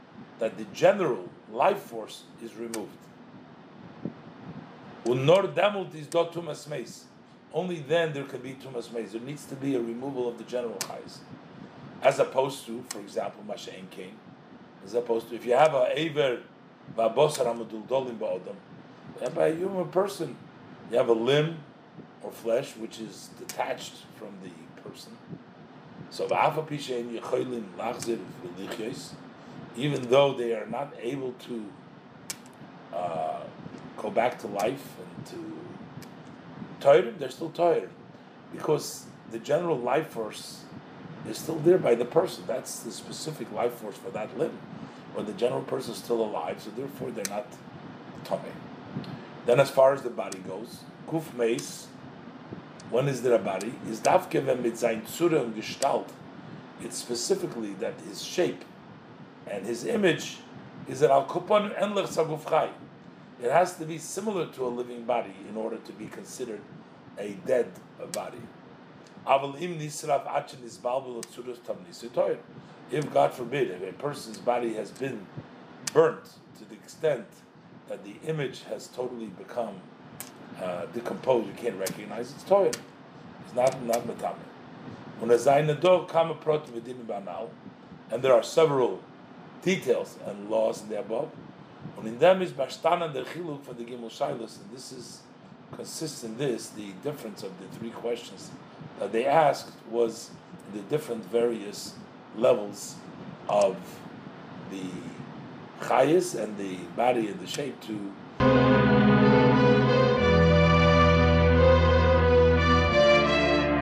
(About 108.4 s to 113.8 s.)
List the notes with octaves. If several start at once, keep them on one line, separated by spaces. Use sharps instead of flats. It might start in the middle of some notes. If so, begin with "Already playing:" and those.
Already playing: D2 C3 G#3 B3 C5
A4
B4
C5
E2 B2 B3 D5
C5
B4
D5
D2 D3 F3 D5
E5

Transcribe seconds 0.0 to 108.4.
that the general life force is removed. Unor demult is dot tumas meis. Only then there can be tumas meis. There needs to be a removal of the general chayis, as opposed to, for example, mashain kain. As opposed to if you have a aver va'bosar amadul dolim ba'odam, by a human person, you have a limb or flesh which is detached from the person. So even though they are not able to uh, go back to life and to tired, they're still tired because the general life force is still there by the person. That's the specific life force for that limb. Or the general person is still alive, so therefore they're not tummy. Then, as far as the body goes, kuf meis, when is there a body? Is dafkeve mit sein Zura und Gestalt. It's specifically that his shape and his image is an al kupon enlech sagufchai. It has to be similar to a living body in order to be considered a dead body. If God forbid, if a person's body has been burnt to the extent that the image has totally become uh, decomposed, you can't recognize it's toy. It's not not metame. And there are several details and laws in the above. Und in them is Bashtanan der Chiluk for the Gimel Shilas, and this is consists in this, the difference of the three questions that they asked was the different various levels of the chayis and the body and the shape to